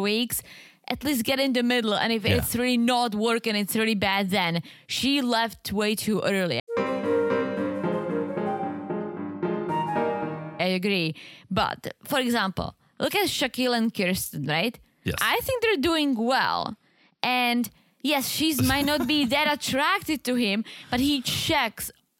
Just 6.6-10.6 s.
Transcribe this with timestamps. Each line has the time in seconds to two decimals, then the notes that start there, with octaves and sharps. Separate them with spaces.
6.68 A#4
6.77 G3 C4
6.86 C5
7.03 G2 A#4
7.30 G3 C4
7.57 G2 C5
7.74 C5
7.84 F3 G#3
7.92 C5
8.09 G2 A#4
8.28 C#5
8.37 F3 G#3
8.45 G5
8.63 G2
8.90 F3 G#3
9.17 G2
9.43 F3 G#3
9.69 D#3 A#5
9.87 G#5
9.95 G3 A#3 D#4 A#4
10.22 D#3